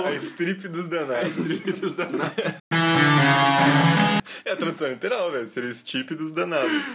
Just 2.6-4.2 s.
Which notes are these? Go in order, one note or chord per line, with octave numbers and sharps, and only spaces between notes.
E3
D3
C#3
E3
D3
E3
G#3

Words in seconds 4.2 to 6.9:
É a tradução literal, velho. Seria strip dos danados.